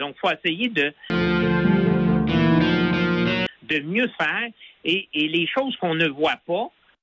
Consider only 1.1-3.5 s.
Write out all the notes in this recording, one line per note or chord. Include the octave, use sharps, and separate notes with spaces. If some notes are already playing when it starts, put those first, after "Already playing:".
Already playing: D2 F3
D2
D3
G3
D2
D2
A#2 E3
D#4
F3
F#3
F3 A#3
A#2
F#3